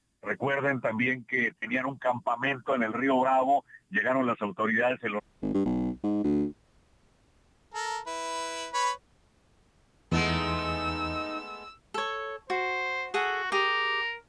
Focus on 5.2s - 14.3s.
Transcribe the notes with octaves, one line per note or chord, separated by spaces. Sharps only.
G#1
G2
B1
G#2
D2
A4 A#4
E4 B4
B4 C#5 B5
E2 G#3 A3 B3 D#4 E6
A4 C#5
F#4 C5
F#4 G#4 A4 F#5
G4 G#4 A#4